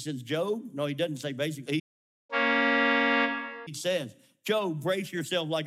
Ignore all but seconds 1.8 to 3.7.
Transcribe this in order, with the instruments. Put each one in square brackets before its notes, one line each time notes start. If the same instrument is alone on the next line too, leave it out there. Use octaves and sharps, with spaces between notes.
[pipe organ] A#3 C#4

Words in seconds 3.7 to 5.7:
He says, "Job, brace yourself like